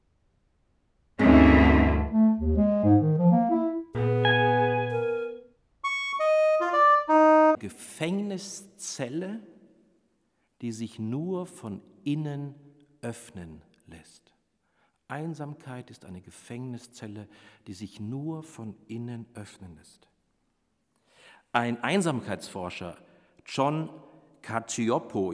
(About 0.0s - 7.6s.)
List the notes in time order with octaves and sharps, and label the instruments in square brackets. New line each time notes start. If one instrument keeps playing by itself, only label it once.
[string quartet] D2 [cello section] G2 D#3 E3 [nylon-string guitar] G#3 [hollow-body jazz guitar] C4 C#4 D#4
[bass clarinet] A3
D#2
G#3
G#2
D#3
F3
A#3
E4
[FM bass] A#2 [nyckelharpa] B3 [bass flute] G#4
[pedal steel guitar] G#5
[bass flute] A#4
[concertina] C#6
D#5
F4
D5
D#4